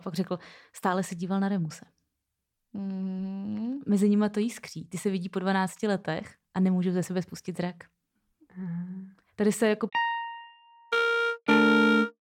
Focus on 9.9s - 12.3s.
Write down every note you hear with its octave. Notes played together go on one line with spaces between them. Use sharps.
A#5
A#4
A3 D4 A#4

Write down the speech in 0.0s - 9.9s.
pak řekl, stále se díval na Remuse. Mm, Mezi nimi to jiskří. Ty se vidí po 12 letech a nemůžou ze sebe spustit zrak. Tady se jako...